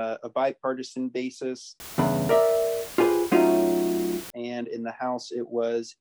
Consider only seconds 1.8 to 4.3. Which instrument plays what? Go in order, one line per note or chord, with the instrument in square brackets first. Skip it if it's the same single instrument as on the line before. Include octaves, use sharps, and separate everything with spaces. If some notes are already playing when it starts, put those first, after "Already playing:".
[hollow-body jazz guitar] E2 G2 C#3 B3 B4
A#4 D5 E5
F4 G4 G#4 B4 C5
F#3 A3 C#4 D#4 F4 F#4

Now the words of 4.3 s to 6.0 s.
And in the House, it was